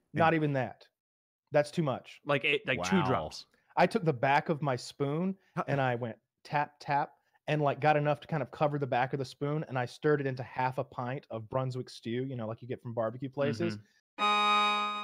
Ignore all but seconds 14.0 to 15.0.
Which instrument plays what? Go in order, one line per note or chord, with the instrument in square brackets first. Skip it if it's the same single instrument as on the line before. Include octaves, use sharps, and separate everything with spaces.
[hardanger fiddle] G#3 D#6